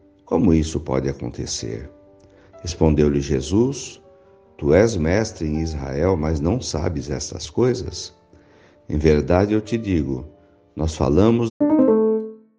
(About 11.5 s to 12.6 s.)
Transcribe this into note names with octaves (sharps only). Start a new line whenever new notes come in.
D4
D#4
C4
A3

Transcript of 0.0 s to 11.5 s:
Como isso pode acontecer? Respondeu-lhe Jesus: Tu és mestre em Israel, mas não sabes estas coisas? Em verdade eu te digo, nós falamos